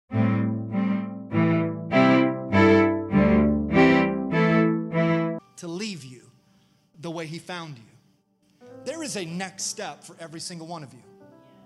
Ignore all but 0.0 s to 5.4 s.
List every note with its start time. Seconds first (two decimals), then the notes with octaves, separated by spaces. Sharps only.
0.11 A2 G3 C4
0.71 A2 G3 C4
1.32 A2 E3 G3
1.92 C3 G3 C4 E4 G4
2.51 G2 G3 E4 A4
3.11 D2 D3 G3
3.71 E3 G3 C4 E4 G4
4.32 E3 A3 E4 A4
4.91 E3 A3 E4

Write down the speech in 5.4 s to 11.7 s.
to leave you the way He found you. There is a next step for every single one of you.